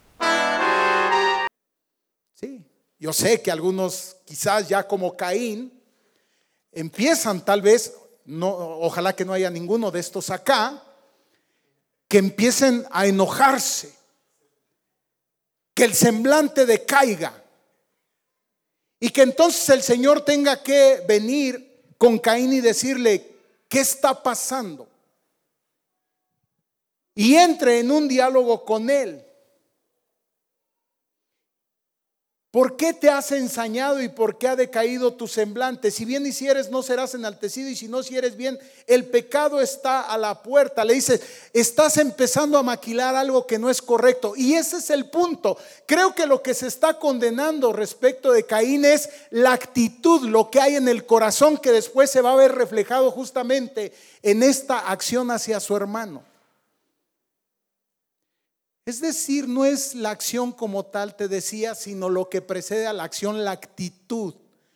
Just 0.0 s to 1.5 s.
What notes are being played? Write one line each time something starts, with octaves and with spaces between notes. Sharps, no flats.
G#3 B3 D4 E4
G3 F#4 G#4 C5 A5
G4 A#5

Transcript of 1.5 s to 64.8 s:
sí. Yo sé que algunos quizás ya como Caín empiezan tal vez no, ojalá que no haya ninguno de estos acá, que empiecen a enojarse, que el semblante decaiga Y que entonces el Señor tenga que venir con Caín y decirle, ¿qué está pasando? Y entre en un diálogo con él. ¿Por qué te has ensañado y por qué ha decaído tu semblante? Si bien hicieres, no serás enaltecido y si no hicieres bien, el pecado está a la puerta. Le dices, estás empezando a maquilar algo que no es correcto. Y ese es el punto. Creo que lo que se está condenando respecto de Caín es la actitud, lo que hay en el corazón que después se va a ver reflejado justamente en esta acción hacia su hermano. Es decir, no es la acción como tal, te decía, sino lo que precede a la acción, la actitud,